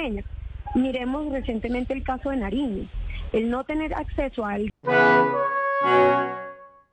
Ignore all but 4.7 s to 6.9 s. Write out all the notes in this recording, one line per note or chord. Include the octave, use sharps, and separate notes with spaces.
C#3 E3 B3 B4
C#5
B2 F#3 C#4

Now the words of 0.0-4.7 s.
leña. Miremos recientemente el caso de Nariño. El no tener acceso al